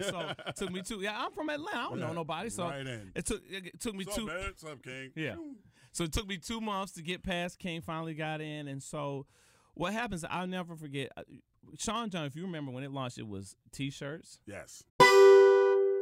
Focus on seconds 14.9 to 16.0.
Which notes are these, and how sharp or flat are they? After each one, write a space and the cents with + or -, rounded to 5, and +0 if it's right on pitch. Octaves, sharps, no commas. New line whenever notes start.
G4 +0 B4 +0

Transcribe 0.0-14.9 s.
So it took me two. Yeah, I'm from Atlanta. I don't know nobody. So right it took it took me What's two. up. What's up, King? Yeah. So it took me two months to get past King. Finally got in, and so what happens? I'll never forget. uh, Sean John, if you remember when it launched, it was T-shirts, Yes.